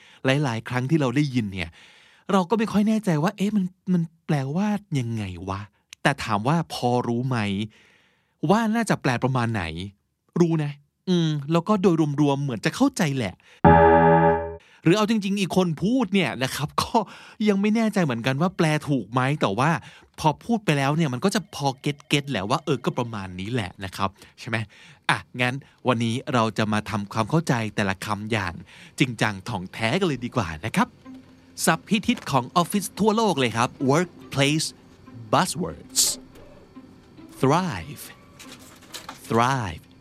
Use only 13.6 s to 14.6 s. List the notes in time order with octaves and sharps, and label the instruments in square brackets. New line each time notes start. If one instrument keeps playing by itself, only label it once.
[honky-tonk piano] E2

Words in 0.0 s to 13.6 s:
หลายๆ ครั้งที่เราได้ยินเนี่ยเราก็ไม่ค่อยแน่ใจว่า เอ๊ะมันมันแปลว่ายังไงวะแต่ถามว่าพอรู้ไหมว่าน่าจะแปลประมาณไหนรู้นะอืม แล้วก็โดยรวมๆเหมือนจะเข้าใจแหละ